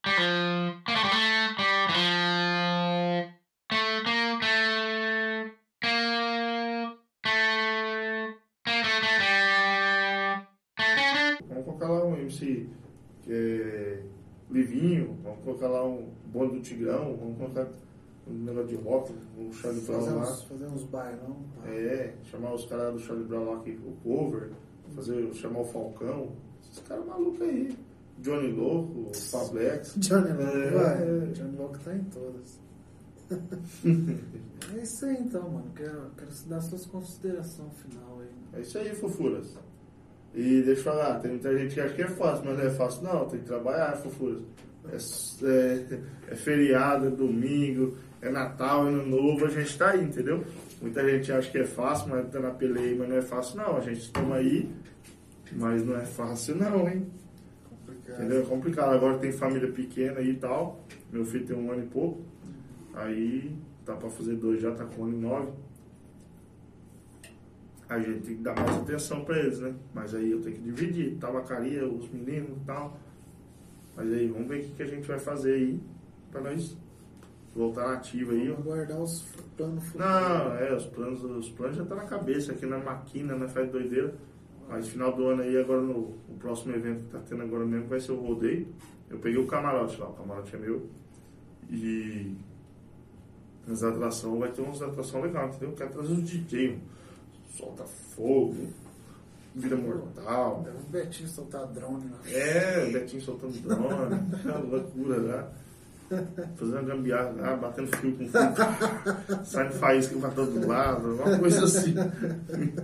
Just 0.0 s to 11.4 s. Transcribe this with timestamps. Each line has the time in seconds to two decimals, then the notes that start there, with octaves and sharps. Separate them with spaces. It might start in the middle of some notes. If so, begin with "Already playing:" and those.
0.06 G3
0.17 F3
0.88 A#3
0.96 A3
1.04 G3
1.12 A3
1.59 G3
1.89 E3
1.94 F3
3.72 A3
4.06 A#3
4.42 A3
5.83 A#3
7.25 A3
8.67 A#3
8.84 A3
9.03 A3
9.20 G3
10.79 A3
10.97 C#4
11.14 D4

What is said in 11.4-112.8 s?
Vamos colocar lá um MC que é Livinho, vamos colocar lá um bonde do Tigrão, vamos colocar um negócio de rock, um Charlie Brown lá. fazer uns bailão. pá. É, chamar os caras do Charlie Brown lá, que, o cover, fazer, chamar o Falcão, esses caras malucos aí. Johnny Louco, o Fablex. Johnny Locke, É. vai. Johnny Locke tá em todas. é isso aí então, mano. Quero, quero dar suas considerações final aí. É isso aí, fofuras. E deixa eu falar, tem muita gente que acha que é fácil, mas não é fácil não, tem que trabalhar, fofuras. É, é, é feriado, é domingo, é Natal, Ano Novo, a gente tá aí, entendeu? Muita gente acha que é fácil, mas tá na peleia, mas não é fácil não. A gente estamos aí, mas não é fácil não, hein? Complicado. Entendeu? É complicado. Agora tem família pequena aí e tal. Meu filho tem um ano e pouco. Aí tá pra fazer dois já, tá com um ano e nove. A gente tem que dar mais atenção pra eles, né? Mas aí eu tenho que dividir, tabacaria, os meninos e tal. Mas aí vamos ver o que, que a gente vai fazer aí pra nós voltar na ativa aí. Vamos aguardar os planos futuros. Não, é, os planos, os planos já tá na cabeça aqui na maquina, né? Faz doideira. Mas final do ano aí, agora no o próximo evento que tá tendo agora mesmo vai ser o rodeio. Eu peguei o camarote lá, o camarote é meu. E nas atrações, vai ter umas atrações legais, entendeu? Quero trazer os DJ, mano. solta fogo, vida mortal. Deve o Betinho soltar drone lá. É, o Betinho soltando drone, é loucura lá. Fazendo gambiarra lá, batendo fio com fio, saindo faísca pra todo lado, uma coisa assim.